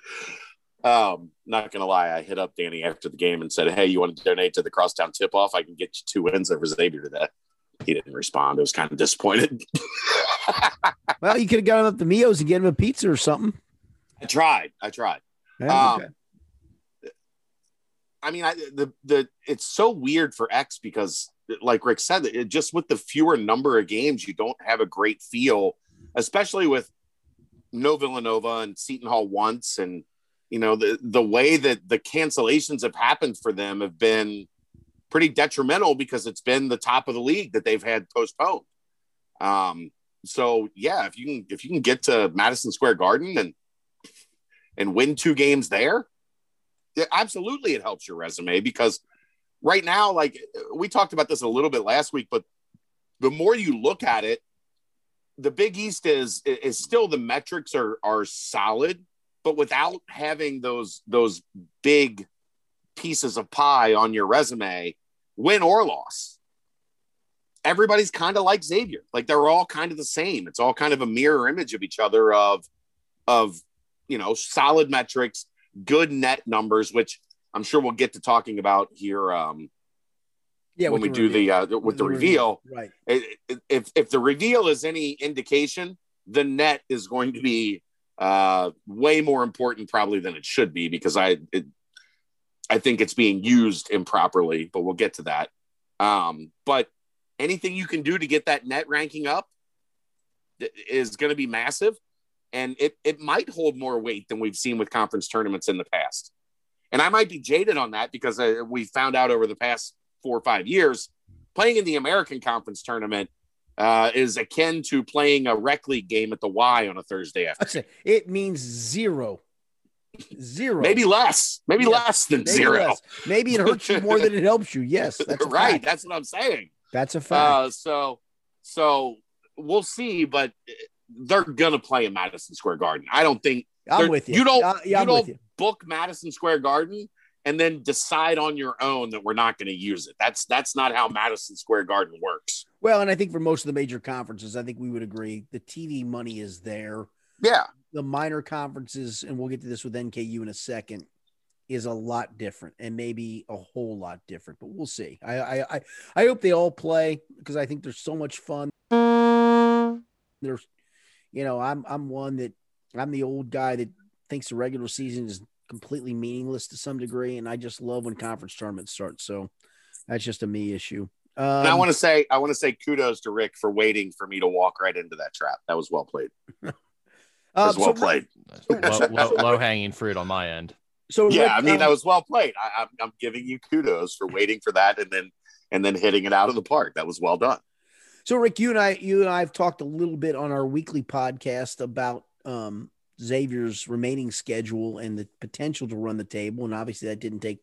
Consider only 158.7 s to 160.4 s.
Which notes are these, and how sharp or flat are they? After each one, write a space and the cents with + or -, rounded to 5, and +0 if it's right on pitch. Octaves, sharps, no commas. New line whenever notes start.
A#3 +10